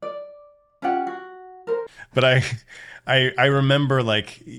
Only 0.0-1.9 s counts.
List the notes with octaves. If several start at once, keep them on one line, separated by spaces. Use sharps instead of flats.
D5
C#4 F4 G4 F#5
F#4
A#4 C5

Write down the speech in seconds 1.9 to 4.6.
but I, I, I remember like